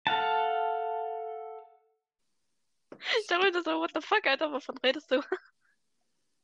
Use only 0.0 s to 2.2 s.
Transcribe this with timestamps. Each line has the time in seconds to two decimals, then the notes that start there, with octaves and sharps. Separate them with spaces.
0.07 A4 F5 F#5 A5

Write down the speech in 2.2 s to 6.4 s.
ich dachte so, what the fuck, Alter, wovon redest du?